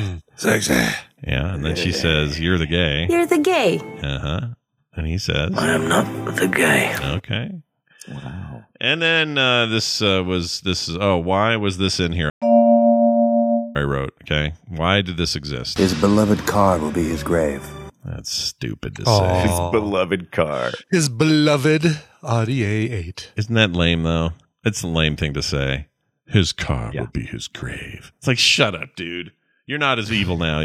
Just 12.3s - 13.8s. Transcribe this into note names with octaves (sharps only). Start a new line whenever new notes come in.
A#3 D5 F5